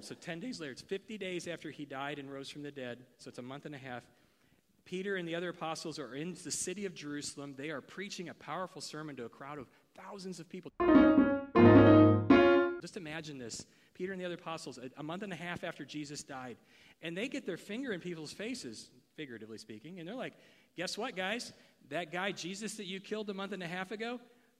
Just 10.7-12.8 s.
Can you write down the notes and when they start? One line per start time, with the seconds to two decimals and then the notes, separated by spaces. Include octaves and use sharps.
10.80 F4
10.88 D#4
10.95 C#4
11.02 D#4
11.17 C#4
11.55 G#2 F3 A#3 F4
11.65 D#4
11.75 C#4
11.86 D#4
12.30 C#4 F4